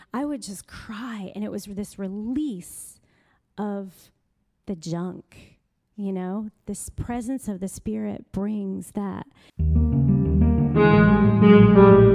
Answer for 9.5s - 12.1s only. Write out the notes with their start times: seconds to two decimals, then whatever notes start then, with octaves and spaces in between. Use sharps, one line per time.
9.59 D#2
9.76 A#3
9.92 C#3
10.08 G3
10.25 D#2
10.41 A#3
10.58 D3
10.74 E3 G#3
10.91 A1
11.08 G3
11.24 A2
11.41 F#3 G#3
11.58 A#1
11.74 A#1 G3
11.90 A2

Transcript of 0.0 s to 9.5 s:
I would just cry and it was this release of the junk you know? This presence of the spirit brings that